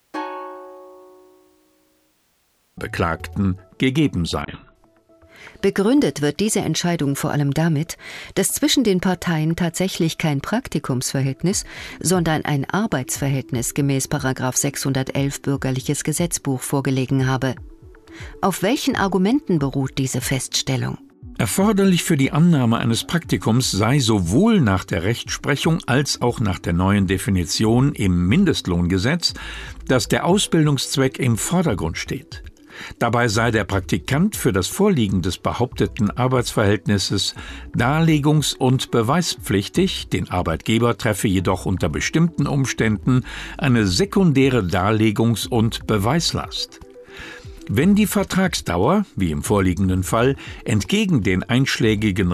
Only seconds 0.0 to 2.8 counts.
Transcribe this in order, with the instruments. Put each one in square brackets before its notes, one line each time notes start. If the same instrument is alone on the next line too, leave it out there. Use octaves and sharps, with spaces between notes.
[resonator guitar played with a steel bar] D#4 F#4 C#5 G#5 A5